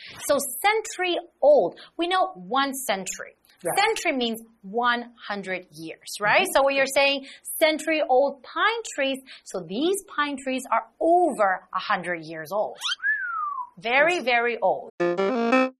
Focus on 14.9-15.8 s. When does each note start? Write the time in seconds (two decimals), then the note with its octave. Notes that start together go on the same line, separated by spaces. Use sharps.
15.00 F3
15.18 G3
15.30 C4
15.35 A#3
15.52 C4